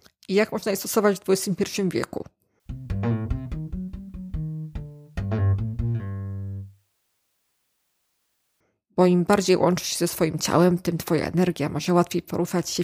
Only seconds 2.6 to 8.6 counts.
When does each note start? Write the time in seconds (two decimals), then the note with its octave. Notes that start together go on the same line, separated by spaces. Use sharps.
2.69 C3
2.90 G2
3.03 A#2
3.10 A2
3.30 C3
3.52 D#3
3.72 F#3
3.93 G3
4.14 F#3
4.34 D#3
4.75 D3
5.17 G2
5.31 A2
5.38 G2
5.58 A2
5.79 A#2
5.94 A2
5.99 G2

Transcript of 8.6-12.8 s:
bo im bardziej łączysz się ze swoim ciałem, tym twoja energia może łatwiej poruszać się